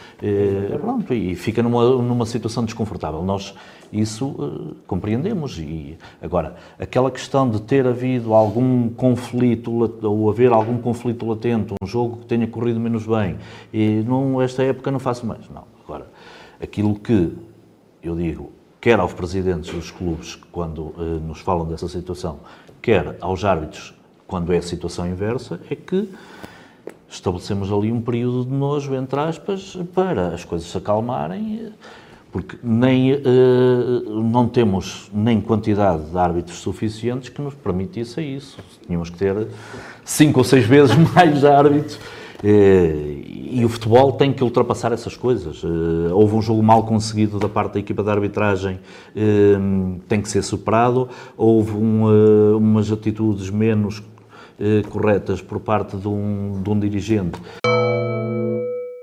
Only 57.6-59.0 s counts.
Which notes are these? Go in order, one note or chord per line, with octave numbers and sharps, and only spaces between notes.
A#2 A3 B4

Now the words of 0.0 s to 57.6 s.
eh, pronto, e fica numa, numa situação desconfortável. Nós isso compreendemos. E agora, aquela questão de ter havido algum conflito ou haver algum conflito latente, um jogo que tenha corrido menos bem, e não, esta época não faço mais. Não. Agora, aquilo que eu digo, quer aos presidentes dos clubes, quando nos falam dessa situação, quer aos árbitros, quando é a situação inversa, é que estabelecemos ali um período de nojo, entre aspas, para as coisas se acalmarem, porque nem, eh, não temos nem quantidade de árbitros suficientes que nos permitisse isso. Tínhamos que ter cinco ou seis vezes mais árbitros. Eh, E o futebol tem que ultrapassar essas coisas. Eh, Houve um jogo mal conseguido da parte da equipa de arbitragem, eh, tem que ser superado. Houve um, eh, umas atitudes menos corretas por parte de um, de um dirigente,